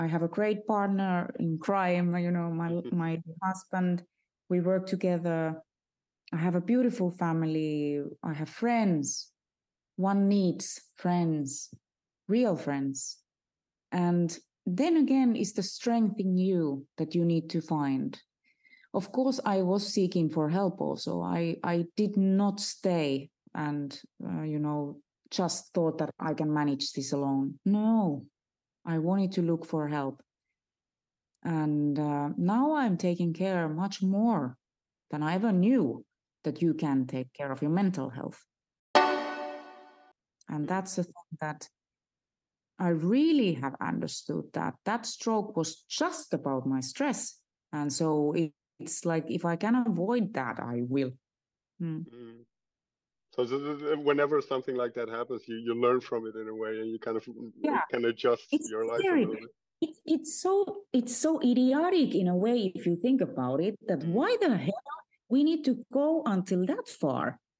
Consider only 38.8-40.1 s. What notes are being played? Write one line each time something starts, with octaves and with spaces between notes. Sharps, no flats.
D4 F#4